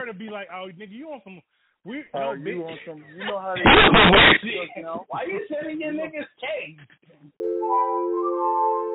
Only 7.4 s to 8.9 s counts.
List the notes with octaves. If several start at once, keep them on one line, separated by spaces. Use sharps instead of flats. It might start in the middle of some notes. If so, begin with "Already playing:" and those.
Already playing: F4 A4 C5
A5
G5 B5
C6
D6
A5 C6